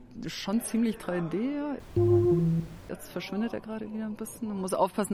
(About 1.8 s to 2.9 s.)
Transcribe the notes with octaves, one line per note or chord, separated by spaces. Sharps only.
G#2 F4
E3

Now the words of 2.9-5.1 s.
Jetzt verschwindet er gerade wieder ein bisschen. Man muss aufpassen,